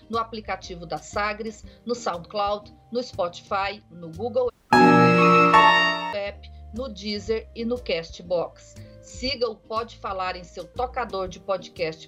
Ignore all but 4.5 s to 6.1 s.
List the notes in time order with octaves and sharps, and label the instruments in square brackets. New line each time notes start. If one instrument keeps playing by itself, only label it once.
[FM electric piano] B2 [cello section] F3 D4 A#4 [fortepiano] G#5 [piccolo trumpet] E6
[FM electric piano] C#6 D#6
[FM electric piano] E5 [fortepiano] A5 C#6 [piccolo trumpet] A#5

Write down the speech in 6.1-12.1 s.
App, no Deezer e no Castbox. Siga o Pode Falar em seu tocador de podcast